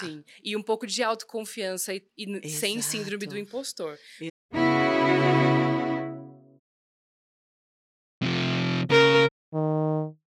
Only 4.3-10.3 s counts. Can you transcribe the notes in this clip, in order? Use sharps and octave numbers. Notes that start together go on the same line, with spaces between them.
C#3 B3 E4 F#4
C3 F3
C#3 A#4
D#3